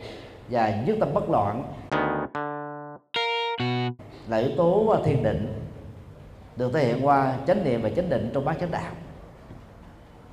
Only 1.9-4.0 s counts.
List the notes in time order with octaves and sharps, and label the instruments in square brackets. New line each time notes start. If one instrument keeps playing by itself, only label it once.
[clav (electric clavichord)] D2 D#3 B3
D3
[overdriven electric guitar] A#4 [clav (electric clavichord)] F5
[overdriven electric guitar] B2 F#4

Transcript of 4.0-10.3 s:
là yếu tố à, thiên định được thể hiện qua chánh niệm và chánh định trong bát chánh đạo.